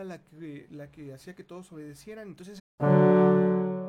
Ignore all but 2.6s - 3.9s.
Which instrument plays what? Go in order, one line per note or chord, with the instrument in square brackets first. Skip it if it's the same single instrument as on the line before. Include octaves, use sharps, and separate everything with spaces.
[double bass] D3 F#3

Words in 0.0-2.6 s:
la que, la que hacía que todos obedecieran, entonces